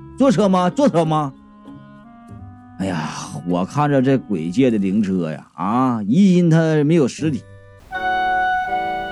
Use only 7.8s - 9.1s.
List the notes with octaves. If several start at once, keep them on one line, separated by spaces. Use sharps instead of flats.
A2 F#3 F#5
A2 E3 G3 F#5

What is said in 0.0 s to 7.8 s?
坐车吗？坐车吗？哎呀我看着这鬼界的灵车呀啊疑因他没有尸体。